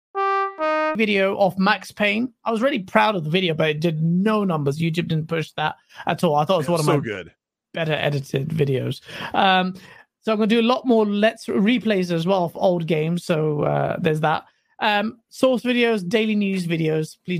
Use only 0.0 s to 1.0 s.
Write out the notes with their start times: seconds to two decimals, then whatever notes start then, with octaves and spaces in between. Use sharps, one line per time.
0.17 G4
0.60 D#4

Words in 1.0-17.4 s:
video of Max Payne. I was really proud of the video, but it did no numbers. YouTube didn't push that at all. I thought it was one of so my good. better edited videos. Um, so I'm going to do a lot more let's replays as well of old games. So uh, there's that. Um, source videos, daily news videos. Please